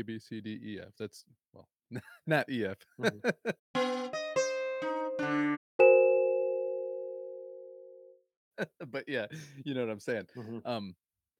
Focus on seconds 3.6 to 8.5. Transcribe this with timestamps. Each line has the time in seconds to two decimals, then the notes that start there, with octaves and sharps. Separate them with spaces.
3.75 B3
4.13 D#5
4.36 C5
4.82 D#4
5.19 D3 D4
5.79 F#4 A#4 C5 G#5 E7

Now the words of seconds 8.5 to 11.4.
but yeah you know what i'm saying Mhm. um